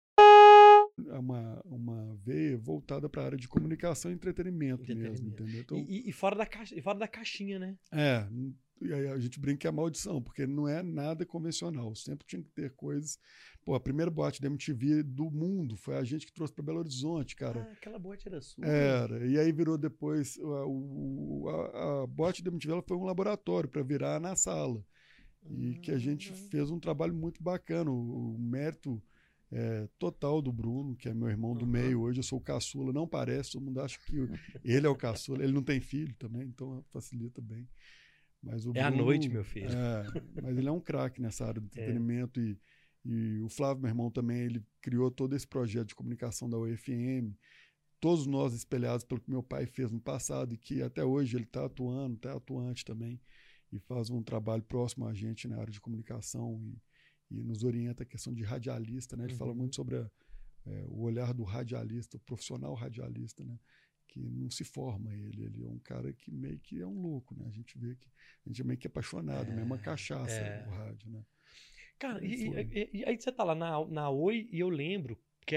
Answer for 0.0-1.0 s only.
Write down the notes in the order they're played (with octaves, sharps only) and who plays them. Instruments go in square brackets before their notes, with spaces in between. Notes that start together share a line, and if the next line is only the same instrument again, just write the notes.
[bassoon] G#4